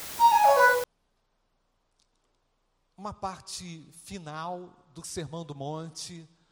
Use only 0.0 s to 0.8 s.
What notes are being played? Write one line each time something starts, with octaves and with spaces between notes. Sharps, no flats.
A#5
G#5
C#5
B4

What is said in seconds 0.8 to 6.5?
Uma parte final do Sermão do Monte,